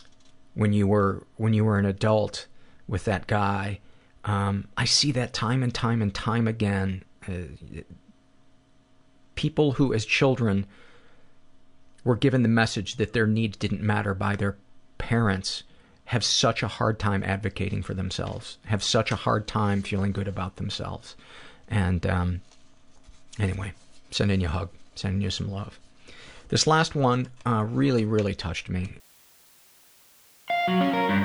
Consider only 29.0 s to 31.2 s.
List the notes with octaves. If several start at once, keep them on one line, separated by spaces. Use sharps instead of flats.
F5
F#3
C#4
A#4
G2